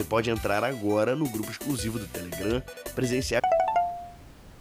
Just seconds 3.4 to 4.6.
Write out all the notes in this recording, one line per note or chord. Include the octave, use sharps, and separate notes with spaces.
F#5
E5
F#5
A5
F5